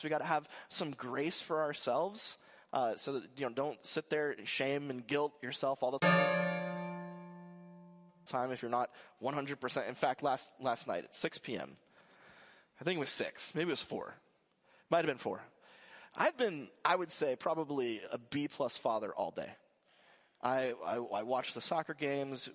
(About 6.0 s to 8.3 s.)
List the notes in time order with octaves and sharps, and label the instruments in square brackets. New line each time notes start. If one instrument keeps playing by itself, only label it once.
[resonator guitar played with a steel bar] F3 C#5 D5